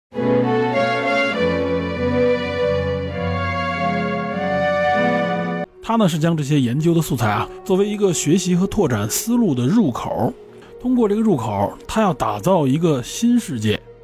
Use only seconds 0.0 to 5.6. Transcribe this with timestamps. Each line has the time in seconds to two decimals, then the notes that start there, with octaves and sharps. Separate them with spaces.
0.15 B2 A3 C#4 G#4 B4
0.45 F#4 A4
0.74 B2 A3 C#4 C#5 F5
1.05 C#5 F5
1.34 F2 F3 A3 C#4 B4 D5
1.64 B4 D5
1.94 F2 C#3 F#3 B3
2.53 F2 C#3 F#3 C#4
3.13 F#2 F3 B3 C#5 F5
3.73 C#3 F3 G#3 B3
4.33 F2 C#3 F#3 D5 F#5
4.92 A2 F3 G#3 B3